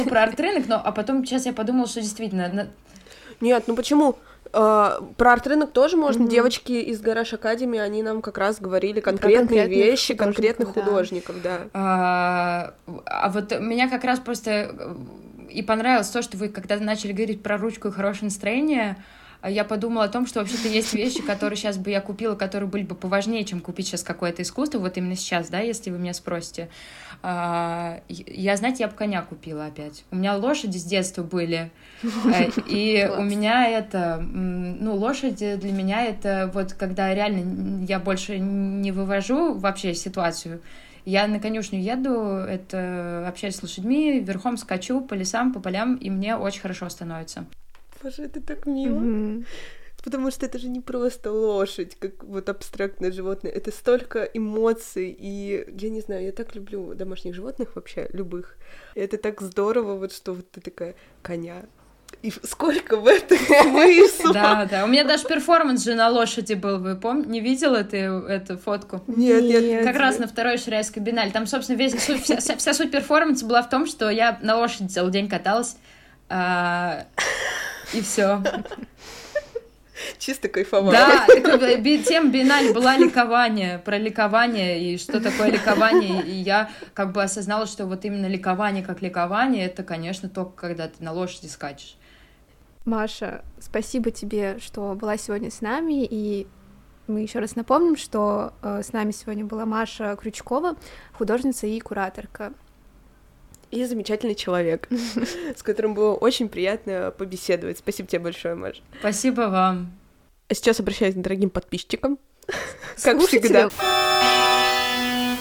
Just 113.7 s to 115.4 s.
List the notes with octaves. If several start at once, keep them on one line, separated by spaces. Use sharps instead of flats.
F#4 D#5 G5 E6 A6
B3 B4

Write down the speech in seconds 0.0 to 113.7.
про арт-рынок, но а потом сейчас я подумала, что действительно... Нет, ну почему? Uh, про арт-рынок тоже можно. Mm-hmm. Девочки из Гараж Академии, они нам как раз говорили конкретные конкретных вещи конкретных художников, да. да. А, а вот меня как раз просто э, и понравилось то, что вы когда начали говорить про ручку и хорошее настроение, а я подумала о том, что вообще-то есть вещи, которые сейчас бы я купила, которые были бы поважнее, чем купить сейчас какое-то искусство, вот именно сейчас, да, если вы меня спросите. А, я, знаете, я бы коня купила опять. У меня лошади с детства были, э, и у меня это, ну, лошади для меня это вот когда реально я больше не вывожу вообще ситуацию, я на конюшню еду, это общаюсь с лошадьми, верхом скачу по лесам, по полям, и мне очень хорошо становится. Боже, это так мило. Мгм. Потому что это же не просто лошадь, как вот абстрактное животное. Это столько эмоций. И я не знаю, я так люблю домашних животных вообще, любых. И это так здорово, вот что вот ты такая коня. И сколько в этом смысла? Да, да. У меня даже перформанс же на лошади был, вы помните? Не видела ты эту фотку? Нет, нет, Как раз на второй Ширяйской бинале. Там, собственно, весь, суть- вся, вся- вся суть перформанса была в том, что я на лошади целый день каталась. а, и все. чисто кайфовала. Да, так, би- тема бинале была ликование, про ликование и что такое ликование. И я как бы осознала, что вот именно ликование как ликование, это, конечно, только когда ты на лошади скачешь. Маша, спасибо тебе, что была сегодня с нами, и мы еще раз напомним, что э, с нами сегодня была Маша Крючкова, художница и кураторка. И замечательный человек, с которым было очень приятно побеседовать. Спасибо тебе большое, Маш. Спасибо вам. А сейчас обращаюсь к дорогим подписчикам. Как всегда.